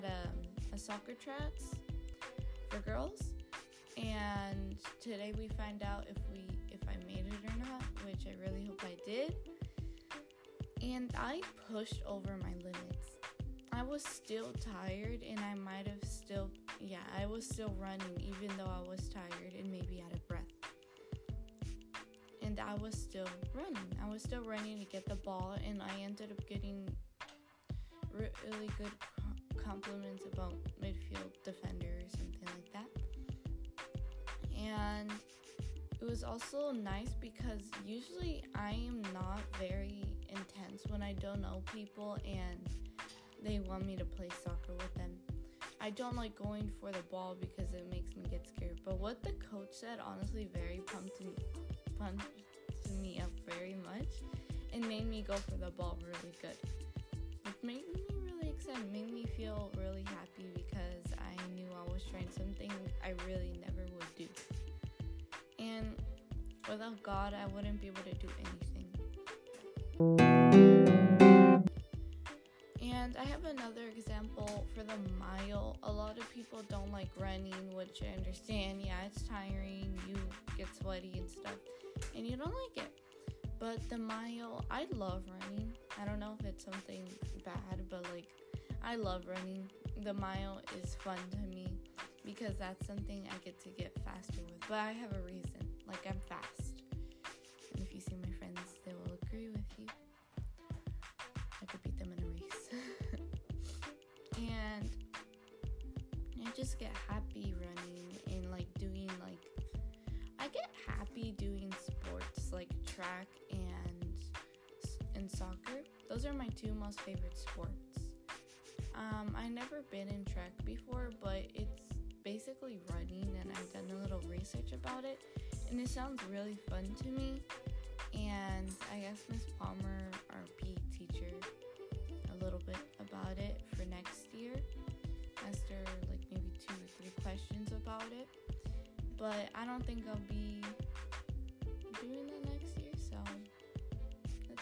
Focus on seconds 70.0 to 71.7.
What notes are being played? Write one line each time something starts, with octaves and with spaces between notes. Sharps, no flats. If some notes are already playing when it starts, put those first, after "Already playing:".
Already playing: E3
B2
G3 C4
A2 F#3
G3
F#3
G3 C4 F#4 C5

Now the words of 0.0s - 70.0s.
a, a soccer trats for girls and today we find out if we if I made it or not, which I really hope I did. And I pushed over my limits. I was still tired and I might have still yeah, I was still running even though I was tired and maybe out of breath. And I was still running. I was still running to get the ball and I ended up getting really good compliments about midfield defender or something like that. And it was also nice because usually I am not very when I don't know people and they want me to play soccer with them. I don't like going for the ball because it makes me get scared. But what the coach said honestly very pumped me pumped me up very much and made me go for the ball really good. It made me really excited, made me feel really happy because I knew I was trying something I really never would do. And without God, I wouldn't be able to do anything.